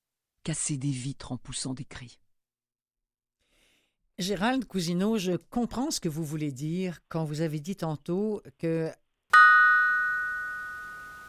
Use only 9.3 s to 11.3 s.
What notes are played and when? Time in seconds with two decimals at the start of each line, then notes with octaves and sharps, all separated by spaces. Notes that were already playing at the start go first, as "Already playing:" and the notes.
9.33 D#6 F#6 A#6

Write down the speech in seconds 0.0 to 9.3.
casser des vitres en poussant des cris. Gérald Cousineau, je comprends ce que vous voulez dire quand vous avez dit tantôt que